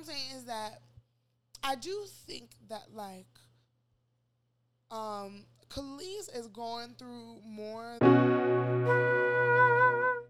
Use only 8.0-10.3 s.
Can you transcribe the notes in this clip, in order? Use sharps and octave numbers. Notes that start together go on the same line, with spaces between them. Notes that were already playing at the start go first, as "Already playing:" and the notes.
B2 C#4 F#4
B4